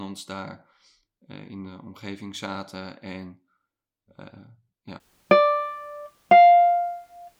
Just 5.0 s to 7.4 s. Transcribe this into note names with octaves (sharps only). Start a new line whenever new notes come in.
D5
F5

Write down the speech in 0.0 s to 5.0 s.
ons daar in de omgeving zaten. En ja,